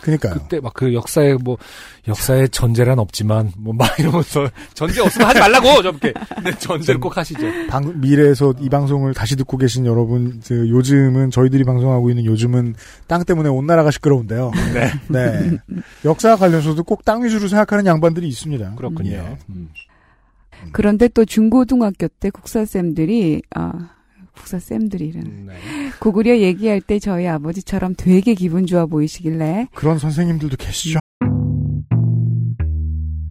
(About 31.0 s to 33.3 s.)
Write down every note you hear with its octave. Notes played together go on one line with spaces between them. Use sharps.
D2 G#2 A#3 B3
A#2 E3
D#2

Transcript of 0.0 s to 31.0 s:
그러니까요. 그때 막 그 역사에 뭐 역사에 전제란 없지만 뭐 막 이러면서 전제 없으면 하지 말라고 저렇게 근데 전제를 꼭 하시죠. 방- 미래에서 이 방송을 다시 듣고 계신 여러분, 그 요즘은 저희들이 방송하고 있는 요즘은 땅 때문에 온 나라가 시끄러운데요. 네. 네. 역사 관련해서도 꼭땅 위주로 생각하는 양반들이 있습니다. 그렇군요. 예. 음. 그런데 또 중고등학교 때 국사쌤들이 아 국사쌤들이는 음, 네. 고구려 얘기할 때 저희 아버지처럼 되게 기분 좋아 보이시길래 그런 선생님들도 계시죠.